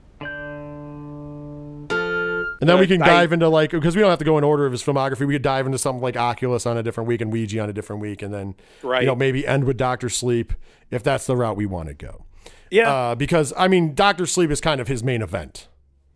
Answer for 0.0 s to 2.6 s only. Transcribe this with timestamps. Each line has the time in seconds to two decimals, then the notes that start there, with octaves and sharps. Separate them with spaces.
0.21 D3 D5 G6
1.90 F3 A4 F6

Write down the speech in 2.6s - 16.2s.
And then we Uh, can I- dive into like because we don't have to go in order of his filmography. We could dive into something like Oculus on a different week and Ouija on a different week, and then Right. you know maybe end with Doctor Sleep if that's the route we want to go. Yeah. Uh, because I mean, Doctor Sleep is kind of his main event.